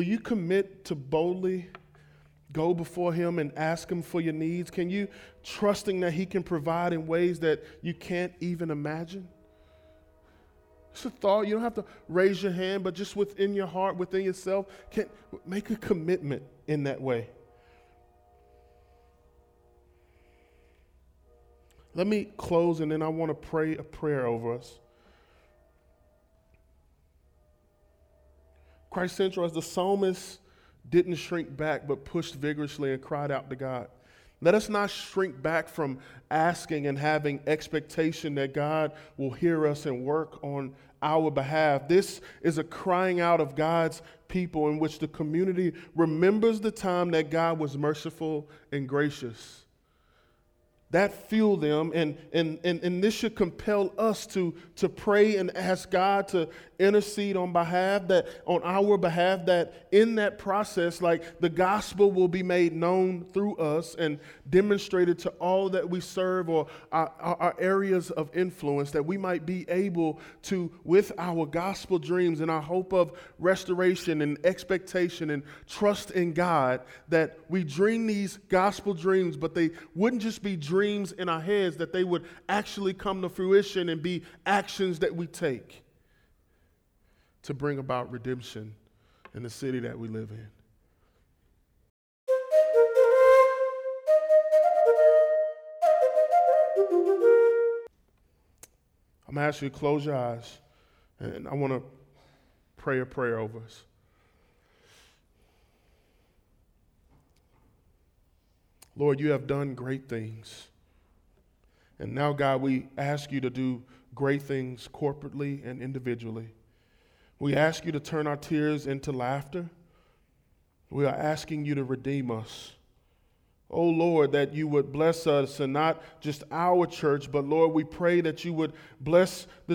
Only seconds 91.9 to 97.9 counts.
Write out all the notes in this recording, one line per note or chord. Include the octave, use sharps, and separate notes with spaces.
C5
D#5
A#4
C5
A#4
C5
D#5
D#5
D#5
F5
D#5
A#4
D#5
F5
D#5
C5
D#5
F5
C5
D#5
G4
F4
G4
A#4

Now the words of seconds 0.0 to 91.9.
you commit to boldly go before Him and ask Him for your needs? Can you, trusting that He can provide in ways that you can't even imagine? It's a thought. You don't have to raise your hand, but just within your heart, within yourself, can make a commitment in that way. Let me close and then I want to pray a prayer over us. Christ Central, as the psalmist didn't shrink back but pushed vigorously and cried out to God. Let us not shrink back from asking and having expectation that God will hear us and work on our behalf. This is a crying out of God's people in which the community remembers the time that God was merciful and gracious that fuel them and, and, and, and this should compel us to, to pray and ask god to intercede on behalf that on our behalf that in that process like the gospel will be made known through us and demonstrated to all that we serve or our, our areas of influence that we might be able to with our gospel dreams and our hope of restoration and expectation and trust in god that we dream these gospel dreams but they wouldn't just be dreams dreams in our heads, that they would actually come to fruition and be actions that we take to bring about redemption in the city that we live in.